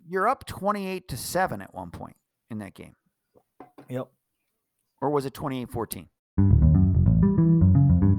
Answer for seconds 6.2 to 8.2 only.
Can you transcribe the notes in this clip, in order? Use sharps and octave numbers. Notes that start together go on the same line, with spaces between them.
G2
D1
D#2
F#2
F1
A1
G3
E3
F#2
C#3
F2
G2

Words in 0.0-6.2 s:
You're up 28 to seven at one point in that game, Yep. or was it 28-14?